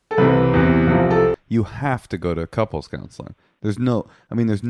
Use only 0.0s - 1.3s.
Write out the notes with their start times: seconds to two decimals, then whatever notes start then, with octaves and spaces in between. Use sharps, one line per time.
0.11 A4
0.18 C2 C3 E3 B4
0.53 E2 C3 E3
0.87 C2 C3 F3
1.10 A4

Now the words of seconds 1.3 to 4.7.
You have to go to couples counseling. There's no. I mean, there's no.